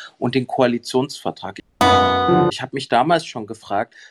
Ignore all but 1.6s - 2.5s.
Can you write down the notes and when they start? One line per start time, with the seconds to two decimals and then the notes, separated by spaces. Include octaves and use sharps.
1.81 F#2 B3
2.28 D3 F3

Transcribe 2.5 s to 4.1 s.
Ich habe mich damals schon gefragt,